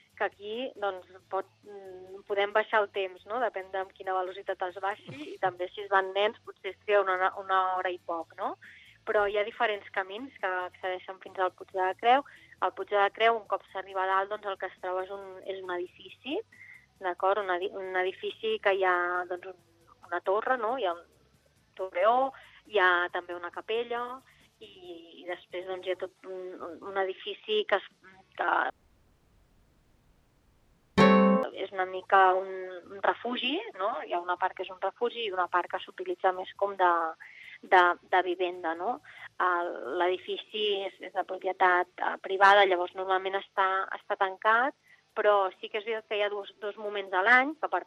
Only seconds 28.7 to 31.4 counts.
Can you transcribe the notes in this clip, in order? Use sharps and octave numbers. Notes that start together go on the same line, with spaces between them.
G3 A3 C4 C#5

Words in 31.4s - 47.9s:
és una mica un, un refugi, no? Hi ha una part que és un refugi i una part que s'utilitza més com de, de, de vivenda, no? L'edifici és, és de propietat eh, privada, llavors normalment està, està tancat, però sí que és veritat que hi ha dos, dos moments a l'any, que per